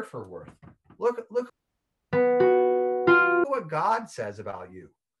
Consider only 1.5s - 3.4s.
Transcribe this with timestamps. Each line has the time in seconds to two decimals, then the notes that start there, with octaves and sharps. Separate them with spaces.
2.13 B3
2.40 F#4
3.07 F4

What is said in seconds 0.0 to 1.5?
for worth. Look, look